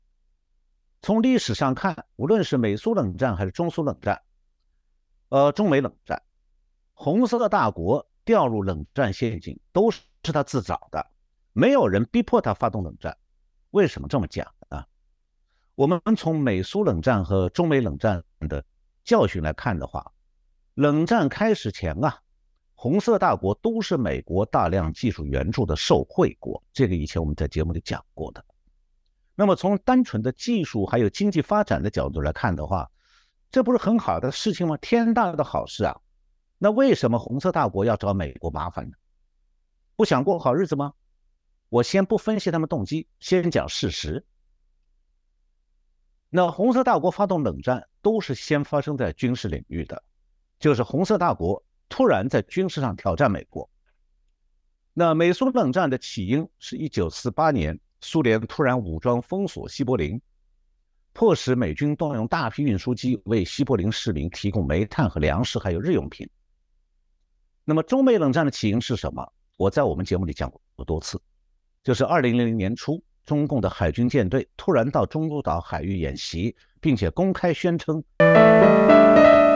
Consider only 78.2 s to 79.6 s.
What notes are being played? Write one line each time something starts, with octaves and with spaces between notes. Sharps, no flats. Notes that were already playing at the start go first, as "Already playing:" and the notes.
Already playing: E3 D5
A3 E5
G3 D#5
D4 E5
D4 D#5
E5
D#5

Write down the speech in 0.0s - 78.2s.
从历史上看，无论是美苏冷战还是中苏冷战，呃，中美冷战，红色的大国掉入冷战陷阱，都是他自找的。没有人逼迫他发动冷战，为什么这么讲？我们从美苏冷战和中美冷战的教训来看的话，冷战开始前啊，红色大国都是美国大量技术援助的受惠国，这个以前我们在节目里讲过的。那么从单纯的技术还有经济发展的角度来看的话，这不是很好的事情吗？天大的好事啊！那为什么红色大国要找美国麻烦呢？不想过好日子吗？我先不分析他们动机，先讲事实。那红色大国发动冷战都是先发生在军事领域的，就是红色大国突然在军事上挑战美国。那美苏冷战的起因是一九四八年，苏联突然武装封锁西柏林，迫使美军动用大批运输机为西柏林市民提供煤炭和粮食，还有日用品。那么中美冷战的起因是什么？我在我们节目里讲过多次，就是二零零零年初，中共的海军舰队突然到中途岛海域演习，并且公开宣称